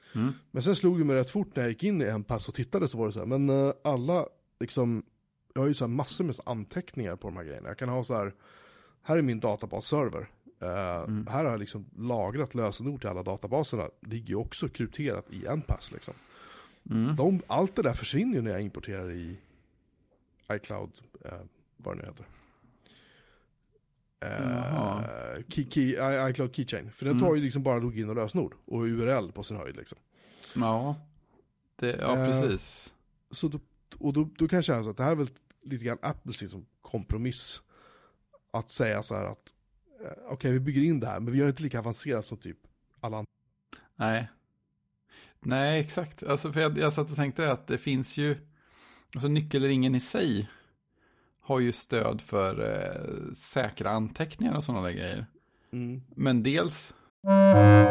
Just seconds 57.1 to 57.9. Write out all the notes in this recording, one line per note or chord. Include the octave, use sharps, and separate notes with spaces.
G3
G#2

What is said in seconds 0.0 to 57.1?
Mm. Men sen slog det mig rätt fort när jag gick in i en pass och tittade så var det så här. Men eh, alla, liksom, jag har ju så här massor med anteckningar på de här grejerna. Jag kan ha så här, här är min databasserver. Eh, Här har jag liksom lagrat lösenord till alla databaserna. Ligger ju också krypterat i en pass liksom. Mm. De, allt det där försvinner ju när jag importerar i iCloud, eh, vad det nu heter. Eh, key, key, iCloud Keychain. För den tar ju liksom bara login och lösenord. Och URL på sin höjd liksom. Ja, det, ja precis. Så då och då, då kan jag känna så att det här är väl lite grann Apples liksom kompromiss. Att säga så här att, okej okay, vi bygger in det här, men vi gör inte lika avancerat som typ alla andra. Nej. Nej, exakt. Alltså, för jag, jag satt och tänkte att det finns ju, alltså nyckelringen i sig har ju stöd för eh, säkra anteckningar och sådana där grejer. Mm. Men dels